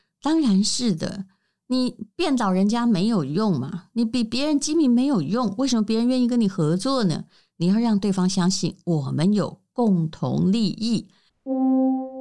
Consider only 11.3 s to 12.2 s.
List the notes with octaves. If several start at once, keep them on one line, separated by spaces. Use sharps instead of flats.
C4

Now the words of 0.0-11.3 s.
当然是的。你辩倒人家没有用嘛，你比别人精明没有用，为什么别人愿意跟你合作呢？你要让对方相信我们有共同利益。